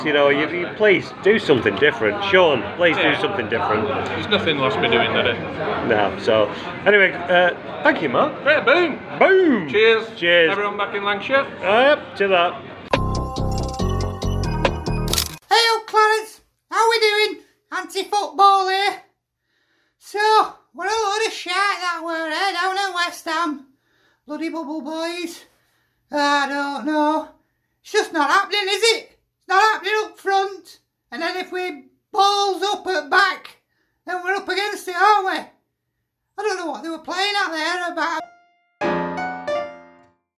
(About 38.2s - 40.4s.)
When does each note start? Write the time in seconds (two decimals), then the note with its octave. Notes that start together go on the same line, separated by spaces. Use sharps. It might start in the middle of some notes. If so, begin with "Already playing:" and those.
Already playing: F5
38.81 F2 F3 G#3 D4 G#5
39.17 F#5
39.47 D5
39.55 F5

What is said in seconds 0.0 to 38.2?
You know, you, you please do something different, Sean. Please Yeah. do something different. there's nothing lost by doing that. eh? No. So anyway, uh, thank you, Mark. Right, boom. Boom. Cheers. Cheers. Everyone back in Lancashire. Uh, yep. To that. Hey, old Clarence, how we doing? Anti-football here. So, what a load of shite that were, eh, down at West Ham. Bloody bubble boys. I don't know. It's just not happening, is it? It's not happening up front. And then if we balls up at back, then we're up against it, aren't we? I don't know what they were playing out there about.